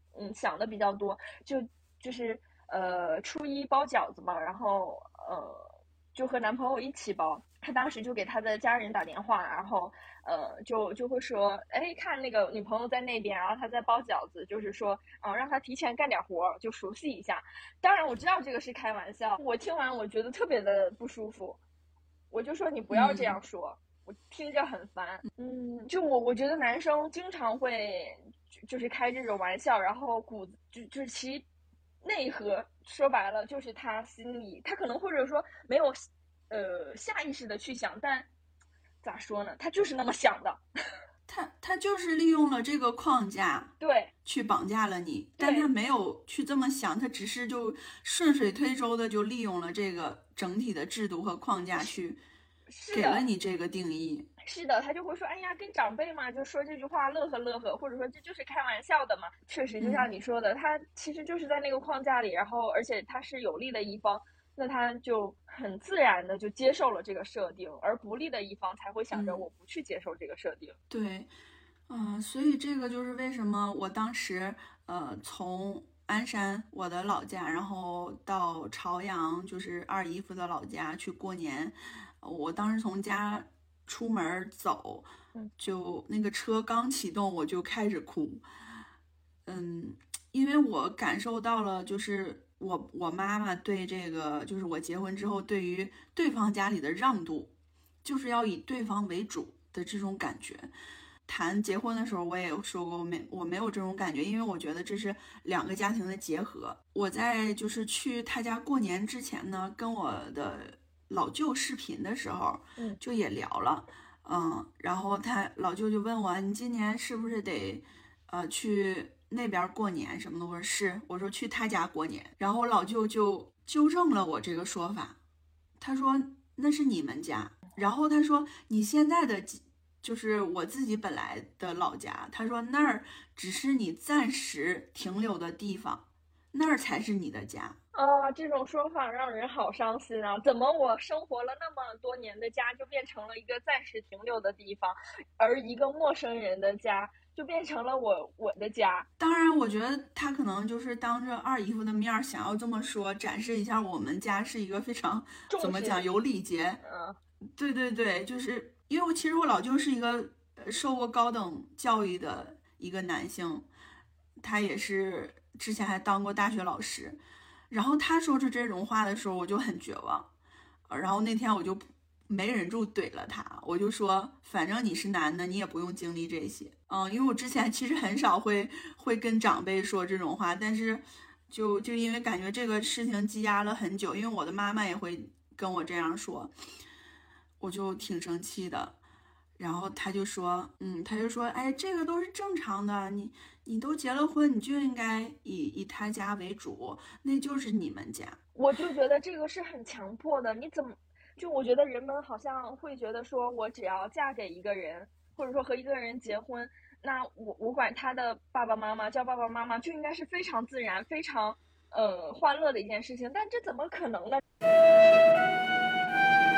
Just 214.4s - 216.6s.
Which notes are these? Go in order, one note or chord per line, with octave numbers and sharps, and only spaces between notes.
E5
F#5
G5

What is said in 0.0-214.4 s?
嗯想的比较多，就就是呃初一包饺子嘛，然后呃就和男朋友一起包，他当时就给他的家人打电话，然后呃就就会说，哎看那个女朋友在那边，然后他在包饺子，就是说啊让他提前干点活，就熟悉一下。当然我知道这个是开玩笑，我听完我觉得特别的不舒服，我就说你不要这样说。我听着很烦，嗯，就我我觉得男生经常会就是开这种玩笑，然后骨子就就是其内核说白了就是他心里他可能或者说没有呃下意识的去想，但咋说呢？他就是那么想的，他他就是利用了这个框架对去绑架了你，但他没有去这么想，他只是就顺水推舟的就利用了这个整体的制度和框架去。给了你这个定义，是的，他就会说，哎呀，跟长辈嘛，就说这句话乐呵乐呵，或者说这就是开玩笑的嘛。确实，就像你说的，他其实就是在那个框架里，然后而且他是有利的一方，那他就很自然的就接受了这个设定，而不利的一方才会想着我不去接受这个设定。对，嗯，所以这个就是为什么我当时呃从。鞍山，我的老家，然后到朝阳，就是二姨夫的老家去过年。我当时从家出门走，就那个车刚启动，我就开始哭。嗯，因为我感受到了，就是我我妈妈对这个，就是我结婚之后对于对方家里的让渡，就是要以对方为主的这种感觉。谈结婚的时候，我也有说过，我没我没有这种感觉，因为我觉得这是两个家庭的结合。我在就是去他家过年之前呢，跟我的老舅视频的时候，嗯，就也聊了，嗯，然后他老舅就问我，你今年是不是得，呃，去那边过年什么的？我说是，我说去他家过年。然后我老舅就纠正了我这个说法，他说那是你们家。然后他说你现在的。就是我自己本来的老家，他说那儿只是你暂时停留的地方，那儿才是你的家啊！这种说法让人好伤心啊！怎么我生活了那么多年的家就变成了一个暂时停留的地方，而一个陌生人的家就变成了我我的家？当然，我觉得他可能就是当着二姨夫的面想要这么说，展示一下我们家是一个非常怎么讲有礼节。嗯，对对对，就是。因为我其实我老舅是一个受过高等教育的一个男性，他也是之前还当过大学老师。然后他说出这种话的时候，我就很绝望。然后那天我就没忍住怼了他，我就说：“反正你是男的，你也不用经历这些。”嗯，因为我之前 其实很少会会跟长辈说这种话，但是就就因为感觉这个事情积压了很久，因为我的妈妈也会。跟我这样说，我就挺生气的。然后他就说，嗯，他就说，哎，这个都是正常的，你你都结了婚，你就应该以以他家为主，那就是你们家。我就觉得这个是很强迫的，你怎么就我觉得人们好像会觉得说，我只要嫁给一个人，或者说和一个人结婚，那我我管他的爸爸妈妈叫爸爸妈妈，就应该是非常自然、非常呃欢乐的一件事情。但这怎么可能呢？